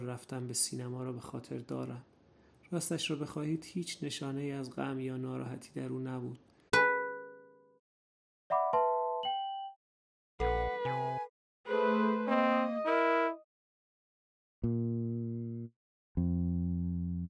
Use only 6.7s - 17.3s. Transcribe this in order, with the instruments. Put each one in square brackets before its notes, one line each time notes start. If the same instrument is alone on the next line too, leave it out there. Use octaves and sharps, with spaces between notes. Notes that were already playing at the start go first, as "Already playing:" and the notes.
[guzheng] B4
[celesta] D5 E5 F#5 B5 D6
B4 E5 A5 C6
G5 F#7
[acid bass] A#1 [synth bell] A4 [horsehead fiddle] B4 [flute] F#5
[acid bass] C3 [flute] G#5
[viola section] A3 B4 C5 [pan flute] G#4
[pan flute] A#3 [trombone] C4 [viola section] D#5
[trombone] E4 [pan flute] A#4
[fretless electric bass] A#2
F2